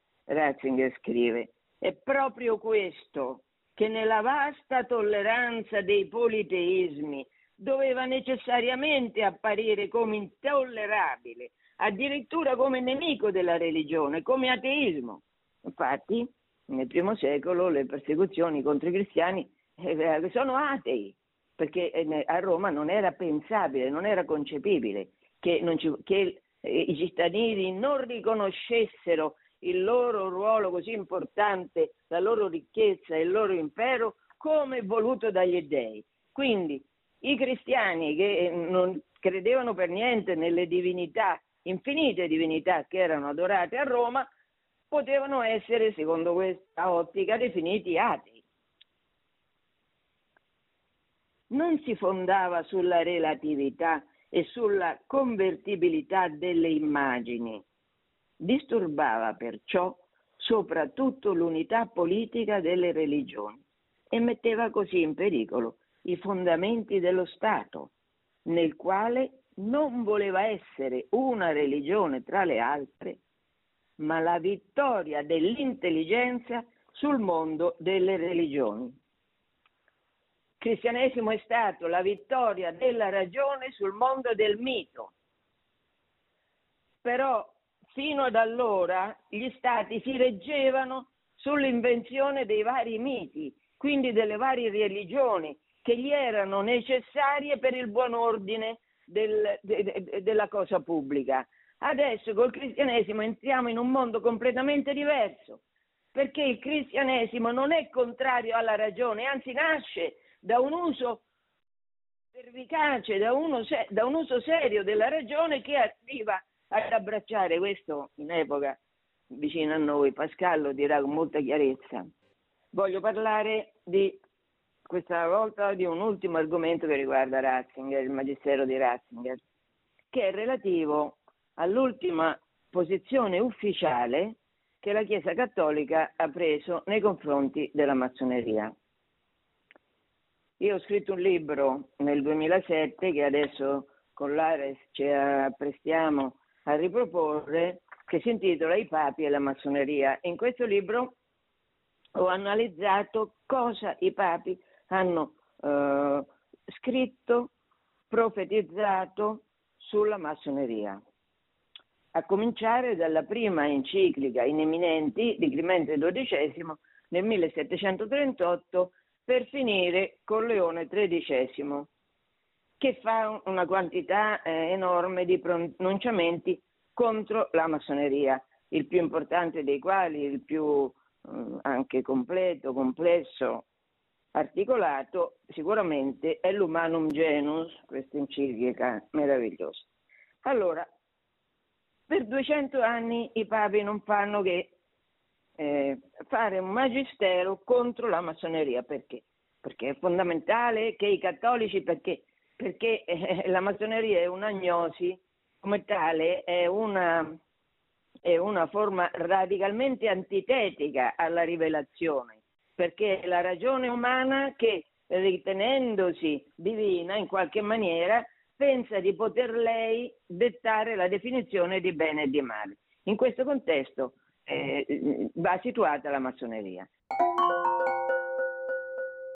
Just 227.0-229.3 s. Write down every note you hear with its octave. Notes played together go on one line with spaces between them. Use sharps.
G5
F4 F5
C#6
C6
C5
A#5
C5
G5
C5
C5
C5
C5